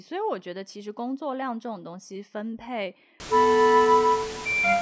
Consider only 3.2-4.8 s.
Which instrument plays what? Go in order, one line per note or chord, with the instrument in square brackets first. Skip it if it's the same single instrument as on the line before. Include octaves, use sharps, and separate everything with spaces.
[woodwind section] B3 A4 [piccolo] B5
[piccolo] D7
[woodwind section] G3 F5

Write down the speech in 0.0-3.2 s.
所以我觉得，其实工作量这种东西分配